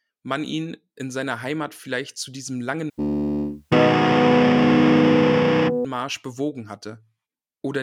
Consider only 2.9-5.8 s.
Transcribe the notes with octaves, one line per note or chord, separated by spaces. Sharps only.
D2
G#2 B2 D#3 B3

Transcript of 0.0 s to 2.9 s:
man ihn in seiner Heimat vielleicht zu diesem langen